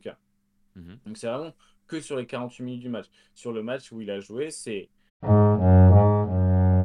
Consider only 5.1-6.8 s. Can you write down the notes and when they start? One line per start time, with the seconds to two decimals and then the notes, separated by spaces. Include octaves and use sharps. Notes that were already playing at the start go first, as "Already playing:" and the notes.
5.24 G#2
5.59 F#2
5.94 G#2
6.28 F#2